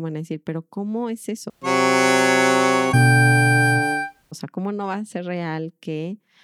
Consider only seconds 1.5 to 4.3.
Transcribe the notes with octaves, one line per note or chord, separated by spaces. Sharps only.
C3 F#3 C#5
B2 D3 G5